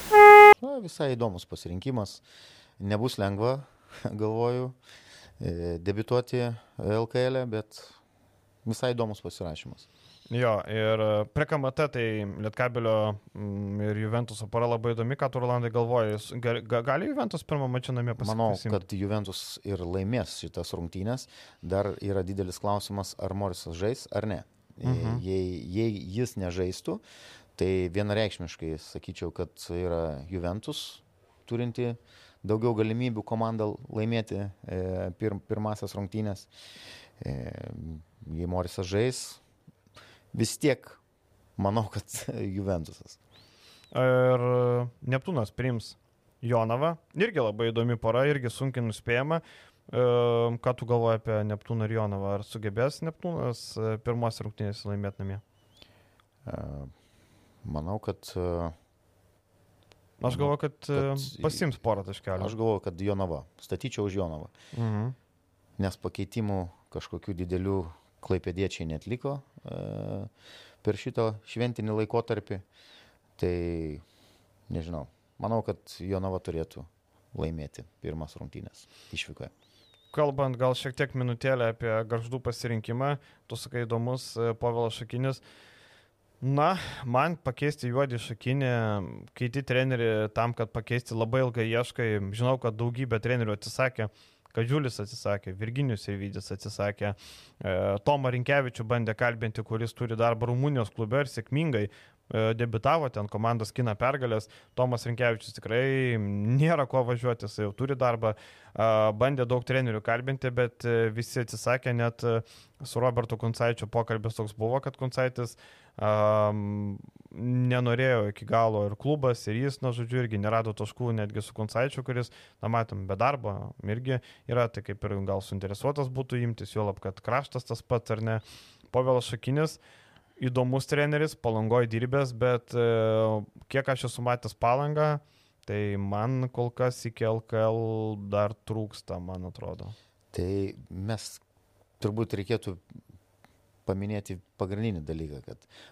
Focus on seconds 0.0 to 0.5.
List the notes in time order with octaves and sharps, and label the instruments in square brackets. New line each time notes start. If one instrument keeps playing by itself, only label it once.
[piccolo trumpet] G#4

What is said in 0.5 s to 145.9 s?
Na, visai įdomus pasirinkimas. Nebus lengva, galvoju, debituoti LKL, e, bet visai įdomus pasirašymas. Jo, ir e, prie KMT tai Lietkabelio mm, ir Juventuso para labai įdomi, ką tu Rolandai galvoji. Gali Juventus pirmą mačią namie pasakyti? Manau, kad Juventus ir laimės šitas rungtynės. Dar yra didelis klausimas, ar Morisas žais ar ne. Mhm. Jei, jei jis nežaistų, tai vienareikšmiškai sakyčiau, kad yra Juventus turinti daugiau galimybių komandą laimėti e, pir, pirmasias rungtynės. E, jei Morisas žais, vis tiek manau, kad Juventusas. Ir Neptūnas priims Jonavą, irgi labai įdomi pora, irgi sunkiai nuspėjama. E, ką tu galvoji apie Neptūną ir Jonavą? Ar sugebės Neptūnas e, pirmas rungtynės laimėti namie? E, manau, kad... Aš galvoju, kad, kad pasims porą taškelių. Aš galvoju, kad Jonava. Statyčiau už Jonavą. Mhm. Nes pakeitimų kažkokių didelių klaipėdiečiai netliko e, per šito šventinį laikotarpį. Tai nežinau, manau, kad Jonava turėtų laimėti pirmas rungtynės išvykoje. Kalbant gal šiek tiek minutėlę apie garždų pasirinkimą, tu sakai įdomus, e, Povilas Šakinis. Na, man pakeisti juodį šakinį, keiti trenerių tam, kad pakeisti labai ilgai ieškai. Žinau, kad daugybė trenerių atsisakė, Kadžiulis atsisakė, Virginijus Eivydis atsisakė, e, Tomą Rinkevičių bandė kalbinti, kuris turi darbą Rumunijos klube ir sėkmingai E, debitavo ten komandos kina pergalės, Tomas Rinkevičius tikrai nėra ko važiuoti, jis jau turi darbą, bandė daug trenerių kalbinti, bet e, visi atsisakė, net e, su Robertu Kuncaičiu pokalbis toks buvo, kad Kuncaitis um, nenorėjo iki galo ir klubas, ir jis, na, žodžiu, irgi nerado taškų netgi su Kuncaičiu, kuris, na, matom, be darbo irgi yra, tai kaip ir gal suinteresuotas būtų imtis, jo lab, kad kraštas tas pats ar ne, Povilas Šakinis. Įdomus treneris, palangoj dirbęs, bet e, kiek aš esu matęs palangą, tai man kol kas iki LKL dar trūksta, man atrodo. Tai mes turbūt reikėtų paminėti pagrindinį dalyką, kad